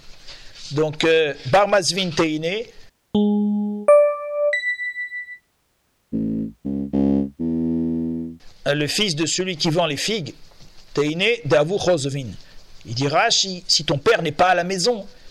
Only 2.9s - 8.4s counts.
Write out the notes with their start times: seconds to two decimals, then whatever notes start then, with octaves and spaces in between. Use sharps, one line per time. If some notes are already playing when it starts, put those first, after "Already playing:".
3.15 G#3
3.88 D5
4.53 B6
6.12 A1
6.65 C#2
6.93 C#2
7.40 E2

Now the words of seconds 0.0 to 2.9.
Donc euh, bar mazvin teine,